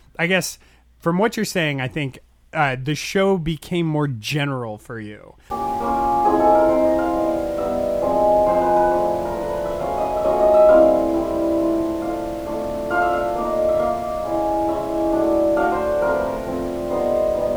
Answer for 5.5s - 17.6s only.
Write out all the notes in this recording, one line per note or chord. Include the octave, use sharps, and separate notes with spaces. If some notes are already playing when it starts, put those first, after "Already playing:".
Already playing: A#3 C#4 F4 G4
A#3 C#4 F4
G#3 C4 E4 G#4
A4
A#4
G#3 C4 E4 C5
D#5
F5
G3 B3 D#4
G3 B3 D#4 E5
F3 G#3 C4
F3 G#3 C4 C5
B4
B4
F3 A3 D4
A#4
F3 A3 D4 B4
B4
E5
F#3 A3 C#4 F4 F5
D#5 E5
E5
F#3 A3 C#4 F4 D#5
D#5
E5
G3 C4 E4 F5
G3 C4 E4
A3 D4 F4
A3 D4 F4 F5
A3 D4 F4
A3 D4 F4 F5
E5
F5
A#3 D#4
E5
A#3 D#4 F5
G#3 C#4 E4
G#3 C#4 E4 E5
F#3 A3 D4
F#3 A3 D4 F5
C5
F3 A3 C4 F4 A#4
B4
A#4
F3 A3 C4 F4
G3 B3 D#4 C5
G3 B3 D#4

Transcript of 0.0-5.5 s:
I guess, from what you're saying, I think uh, the show became more general for you.